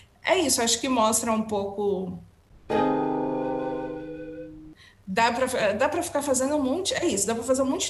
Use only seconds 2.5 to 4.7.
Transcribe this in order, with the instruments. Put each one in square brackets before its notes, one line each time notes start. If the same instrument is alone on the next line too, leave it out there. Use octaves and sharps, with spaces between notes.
[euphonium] C3 [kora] D#3 D#5 [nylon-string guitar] C4 G#4 A4 [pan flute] B4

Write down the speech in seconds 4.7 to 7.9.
dá para dá para ficar fazendo um monte, é isso, dá para fazer um monte